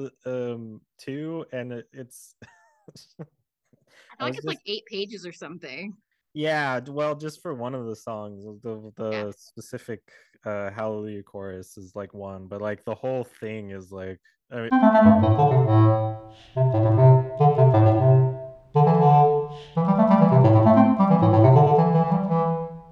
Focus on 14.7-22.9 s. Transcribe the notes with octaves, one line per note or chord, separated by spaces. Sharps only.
C4
A3
A3
G2
A2
D3
C3
A2
C3
A2
A2
C3
D3
C3
A2
A2
C3
D3
E3
D3
E3
G3
A3
G3
E3
C3
A2
A2
A3
C4
G3
E3
A2
A2
C3
D3
D3
E3
E3
E3
G3
E3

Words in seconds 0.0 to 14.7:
um too, and it, it's. I feel I like it's like eight pages or something. Yeah, well, just for one of the songs, the the Yeah. specific uh Hallelujah chorus is like one, but like the whole thing is like I mean,